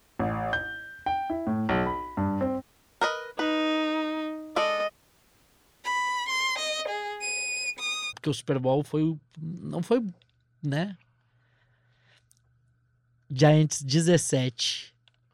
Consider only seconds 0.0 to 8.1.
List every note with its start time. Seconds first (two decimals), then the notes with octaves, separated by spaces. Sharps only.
0.19 A1
0.53 G6
1.06 G5
1.30 E4
1.47 A2
1.69 B1
1.86 B5
2.17 G2
2.41 C4
3.01 A#4 B4 D#5
3.39 D#4 B4
4.56 G#3 A4 D5 D#5
5.85 B5
6.29 C6
6.59 D#5
6.89 G#4
7.21 D#7
7.79 D#6